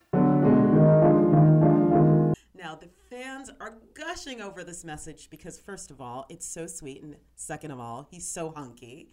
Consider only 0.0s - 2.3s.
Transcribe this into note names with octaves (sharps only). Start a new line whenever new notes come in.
D3 F#3 B3
B2 G#3 D4 F#4
D#3 G#3 D#4
F3 G#3 D4 F4
D#3 A#3 F4
F3 G#3 D4 F4
D#3 G#3 B3 F4